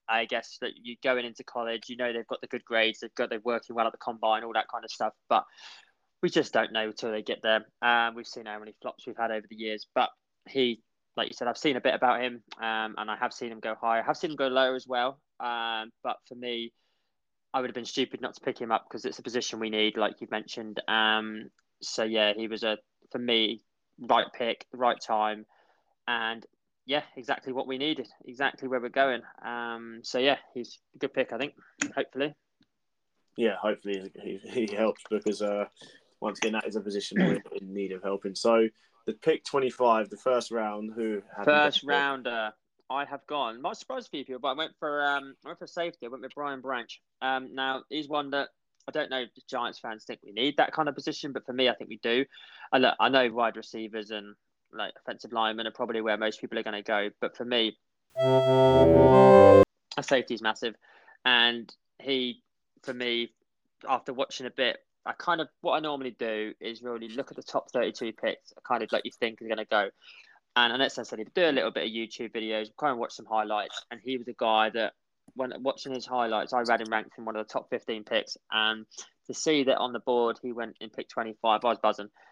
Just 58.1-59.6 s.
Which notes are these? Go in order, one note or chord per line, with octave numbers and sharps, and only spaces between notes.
C3 E5
C3
E2
C3
G3 C5
G2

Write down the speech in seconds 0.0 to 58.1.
I guess that you going into college, you know they've got the good grades, they've got they're working well at the combine, all that kind of stuff. But we just don't know until they get there. Um, we've seen how many flops we've had over the years. But he like you said, I've seen a bit about him, um, and I have seen him go high. I have seen him go lower as well. Um, but for me, I would have been stupid not to pick him up because it's a position we need, like you've mentioned. Um, so yeah, he was a for me right pick, right time, and yeah, exactly what we needed, exactly where we're going. Um, so yeah, he's a good pick, I think. Hopefully. Yeah, hopefully he, he helps because uh, once again that is a position we're in need of helping. So the pick twenty five, the first round, who first rounder. I have gone. Might surprise a few people, but I went for um, I went for safety. I went with Brian Branch. Um, now he's one that I don't know. if Giants fans think we need that kind of position, but for me, I think we do. I look, I know wide receivers and like offensive linemen are probably where most people are going to go, but for me,